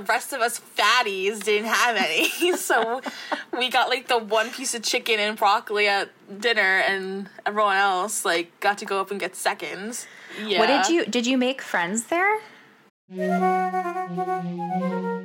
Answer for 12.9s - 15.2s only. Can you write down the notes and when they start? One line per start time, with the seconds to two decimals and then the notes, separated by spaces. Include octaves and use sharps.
13.08 F#3
13.19 D#5
13.29 F5
13.40 F#4
13.72 F#4
13.83 F4
13.94 F#4
14.05 F3
14.15 F#4
14.26 F#4
14.37 F3
14.58 G#5
14.68 F#3 F#5
14.80 C5
14.90 A#4
15.01 A#4